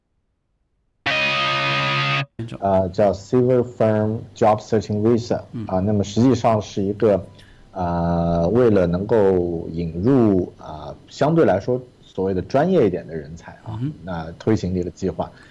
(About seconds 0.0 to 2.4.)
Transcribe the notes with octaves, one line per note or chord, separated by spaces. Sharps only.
C#3 D#5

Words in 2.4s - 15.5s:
啊，叫 Silver Firm Job Searching Visa。啊，那么实际上是一个啊，为了能够引入啊，相对来说。所谓的专业一点的人才啊，那推行这个计划，